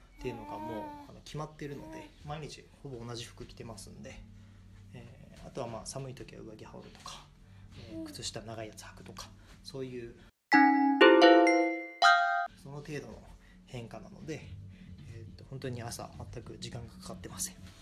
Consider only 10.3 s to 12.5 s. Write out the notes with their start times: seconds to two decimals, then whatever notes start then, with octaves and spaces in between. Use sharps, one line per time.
10.52 C#4 D#4 G#5 B6
11.01 E4 F4 G4 A4 C5
11.22 E4 B4 C5 F5
11.47 C7
12.02 F5 G5 D#6 F6 G6